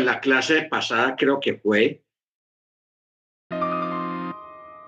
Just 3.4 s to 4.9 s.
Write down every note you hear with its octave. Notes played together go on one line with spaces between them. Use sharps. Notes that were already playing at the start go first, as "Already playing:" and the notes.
F3 C4 D#4 D#5
D6
D#6
D6
C6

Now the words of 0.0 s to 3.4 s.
en la clase pasada, creo que fue,